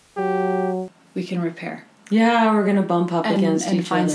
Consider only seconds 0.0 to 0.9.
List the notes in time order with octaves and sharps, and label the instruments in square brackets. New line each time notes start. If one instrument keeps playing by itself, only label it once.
[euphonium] F#3 [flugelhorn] G4